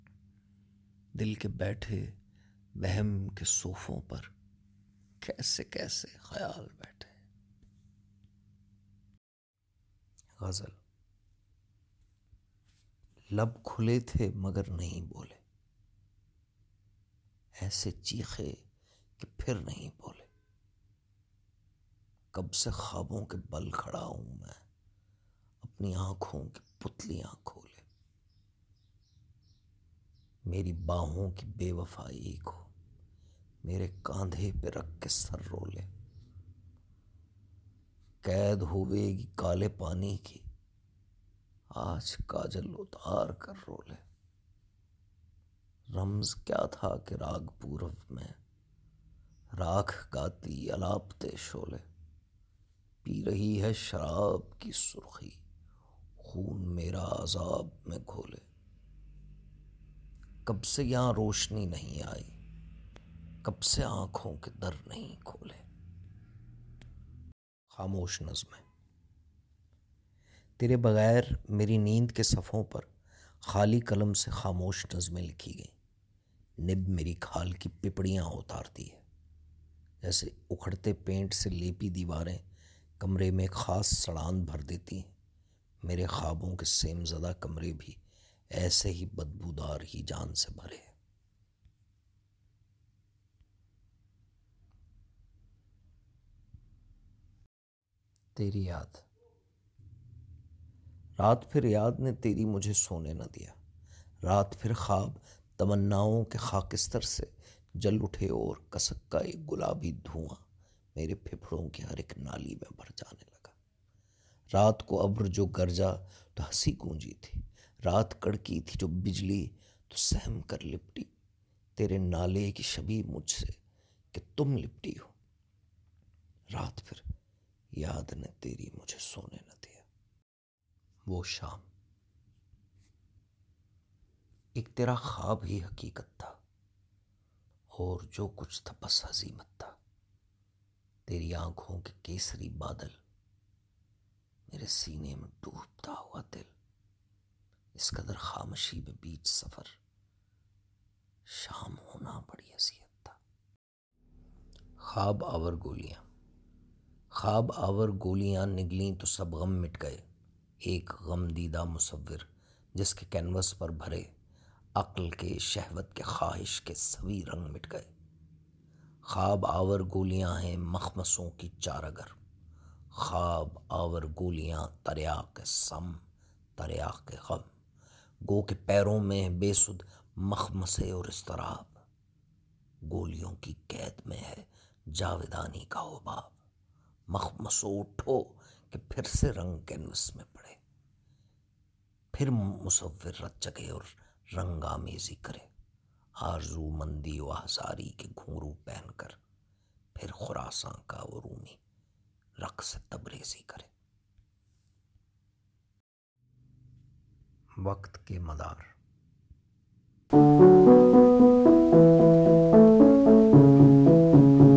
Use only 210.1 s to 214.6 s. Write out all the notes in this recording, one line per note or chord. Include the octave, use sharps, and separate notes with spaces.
D3
F#3
B3
B3
B3
E4
E3
E3
E3
A3
C#4
A3
C#3
C#3
E3
C#3
C#3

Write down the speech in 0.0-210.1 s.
دل کے بیٹھے بہم کے صوفوں پر کیسے کیسے خیال بیٹھے۔ غزل۔ لب کھلے تھے مگر نہیں بولے۔ ایسے چیخے کہ پھر نہیں بولے۔ کب سے خوابوں کے بل کھڑا ہوں میں، اپنی آنکھوں کی پتلیاں کھولے۔ میری باہوں کی بے وفائی کو میرے کاندھے پہ رکھ کے سر رولے قید ہوئے گی کالے پانی کی، آج کاجل اتار کر رولے رمز کیا تھا کہ راگ پورو میں؟ راکھ گاتی الاپتے شولے پی رہی ہے شراب کی سرخی، خون میرا عذاب میں کھولے کب سے یہاں روشنی نہیں آئی، کب سے آنکھوں کے در نہیں کھولے۔ خاموش نظمیں۔ تیرے بغیر میری نیند کے صفوں پر خالی قلم سے خاموش نظمیں لکھی گئیں۔ نب میری کھال کی پپڑیاں اتارتی ہے۔ جیسے اکھڑتے پینٹ سے لیپی دیواریں کمرے میں ایک خاص سڑان بھر دیتی ہیں۔ میرے خوابوں کے سیم زدہ کمرے بھی ایسے ہی بدبودار ہی جان سے بھرے ہیں۔ تیری یاد۔ رات پھر یاد نے تیری مجھے سونے نہ دیا۔ رات پھر خواب تمناؤں کے خاکستر سے جل اٹھے اور کسک کا ایک گلابی دھواں میرے پھپھڑوں کی ہر ایک نالی میں بھر جانے لگا۔ رات کو ابر جو گرجا تو ہنسی گونجی تھی۔ رات کڑکی تھی جو بجلی تو سہم کر لپٹی۔ تیرے نالے کی شبی مجھ سے کہ تم لپٹی ہو۔ رات پھر یاد نے تیری مجھے سونے نہ دیا۔ وہ شام۔ ایک تیرا خواب ہی حقیقت تھا۔ اور جو کچھ تھا بس حضیمت تھا۔ تیری آنکھوں کے کیسری بادل میرے سینے میں ڈوبتا ہوا دل، اس قدر خامشی میں بیچ سفر شام ہونا بڑی حیثیت تھا۔ خواب آور گولیاں۔ خواب آور گولیاں نگلیں تو سب غم مٹ گئے۔ ایک غم دیدہ مصور جس کے کینوس پر بھرے۔ عقل کے شہوت کے خواہش کے سوی رنگ مٹ گئے۔ خواب آور گولیاں ہیں مخمسوں کی چارگر۔ خواب آور گولیاں تریا کے سم، تریا کے غم۔ گو کے پیروں میں بے سد مخمسے اور استراب گولیوں کی قید میں ہے جاویدانی کا حباب مخمسو اٹھو کہ پھر سے رنگ کینوس میں پڑے۔ پھر مصور رت جگے اور رنگ آمیزی کرے آرزو مندی و ہزاری کے گھنگرو پہن کر، پھر خوراساں کا وہ رومی رقص تبریزی کرے وقت کے مدار۔